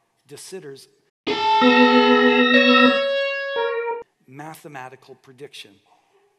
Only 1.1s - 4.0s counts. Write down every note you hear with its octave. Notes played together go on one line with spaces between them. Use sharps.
G#4 A5
B3 E6 A#6
C#5
A#4